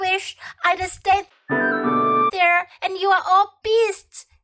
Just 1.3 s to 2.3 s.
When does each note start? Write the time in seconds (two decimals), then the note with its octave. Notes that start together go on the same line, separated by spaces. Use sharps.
1.49 D3 G3 B3 E4 A4 A6
1.60 G6
1.72 E6
1.83 B2 A3 D4 A4 D6